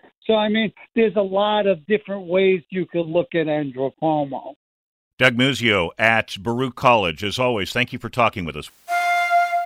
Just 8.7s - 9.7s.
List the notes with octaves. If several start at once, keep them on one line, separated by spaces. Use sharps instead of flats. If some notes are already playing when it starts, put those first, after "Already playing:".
F5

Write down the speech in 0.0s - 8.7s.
So I mean, there's a lot of different ways you could look at Andrew Cuomo. Doug Muzzio at Baruch College, as always. Thank you for talking with us.